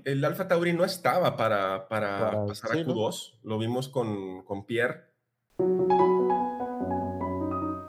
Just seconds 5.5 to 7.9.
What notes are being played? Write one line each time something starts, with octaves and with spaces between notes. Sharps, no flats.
F#3
F#3
G#5
F#3 B5
B3
G#5
B3
B3 F#5
F#2
G#5
F#2
F#2 B5
D#4
D#6
D#4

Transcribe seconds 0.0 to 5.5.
El Alfa Tauri no estaba para, para, para pasar sí, a Q2. ¿no? Lo vimos con, con Pierre.